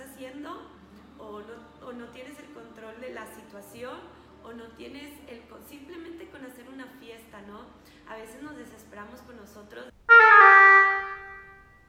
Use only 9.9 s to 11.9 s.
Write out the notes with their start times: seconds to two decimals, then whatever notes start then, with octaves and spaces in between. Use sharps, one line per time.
10.10 A#4
10.20 A4
10.30 G#4
10.40 G4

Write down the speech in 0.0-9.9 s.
haciendo o no, o no tienes el control de la situación, o no tienes el simplemente con hacer una fiesta, ¿no? A veces nos desesperamos con nosotros